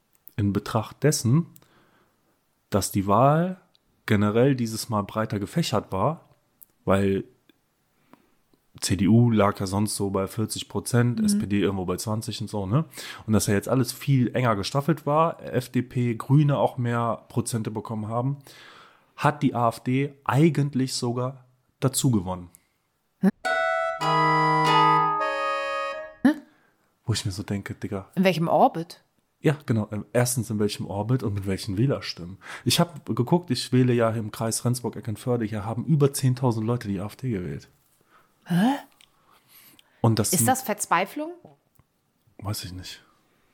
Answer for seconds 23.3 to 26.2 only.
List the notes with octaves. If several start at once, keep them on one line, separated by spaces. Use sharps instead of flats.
E5 F#5
D#3 G#4 E5 B5
D#4 G#4 A5
C#5 D#5